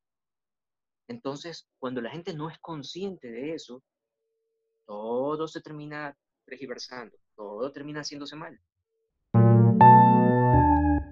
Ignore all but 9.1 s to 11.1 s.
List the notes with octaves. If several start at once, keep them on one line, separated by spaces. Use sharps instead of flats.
A#2 F#3 A3
B2 A5
D#2 D4 G#5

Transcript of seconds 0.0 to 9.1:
Entonces, cuando la gente no es consciente de eso, todo se termina regiversando, todo termina haciéndose mal.